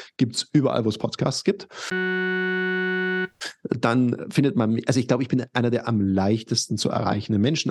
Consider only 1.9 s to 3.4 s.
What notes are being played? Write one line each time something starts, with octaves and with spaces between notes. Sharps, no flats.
F#3 F#4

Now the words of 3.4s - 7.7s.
Dann findet man, also ich glaube, ich bin einer der am leichtesten zu erreichenden Menschen.